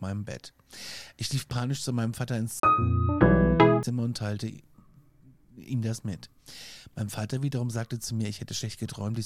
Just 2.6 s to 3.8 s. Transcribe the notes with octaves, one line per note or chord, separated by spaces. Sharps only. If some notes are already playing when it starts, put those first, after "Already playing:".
D#6
F2 A#2
D4
B1 E3 G3 G#6
B2 G#3 E4 G#4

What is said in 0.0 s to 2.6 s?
meinem Bett. Ich lief panisch zu meinem Vater ins